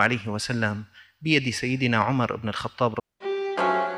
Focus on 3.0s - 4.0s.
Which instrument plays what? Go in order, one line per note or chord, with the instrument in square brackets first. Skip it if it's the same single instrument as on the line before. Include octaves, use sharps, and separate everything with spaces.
[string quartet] G4
[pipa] F3 A3 C#4 [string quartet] F#3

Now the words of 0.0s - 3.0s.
عليه وسلم بيد سيدنا عمر بن الخطاب